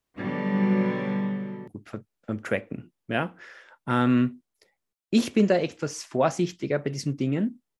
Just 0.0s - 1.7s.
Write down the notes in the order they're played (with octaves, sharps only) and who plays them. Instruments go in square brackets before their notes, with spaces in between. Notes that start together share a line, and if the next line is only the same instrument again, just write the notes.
[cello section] B2 D3 F#3 G3